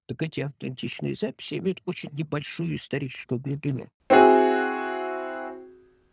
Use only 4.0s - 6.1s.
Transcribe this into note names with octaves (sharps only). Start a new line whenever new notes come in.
C4 E4 F#4 G#4